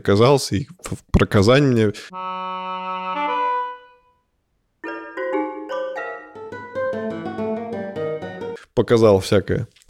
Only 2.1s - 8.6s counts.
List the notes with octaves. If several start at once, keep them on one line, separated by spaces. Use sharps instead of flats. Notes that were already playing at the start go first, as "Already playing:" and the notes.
F#3
D4
B4
E4 A4 B4 D5
F4 F#4 C5
D#4 G4 G#4
C5 C#5 B5 D6
A#4 B4 E5 F5 G#5
A4
B4
C5
A3
E3
F#4
A3
A#3
G3
D#3
F#3
A#4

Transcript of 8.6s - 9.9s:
показал всякое.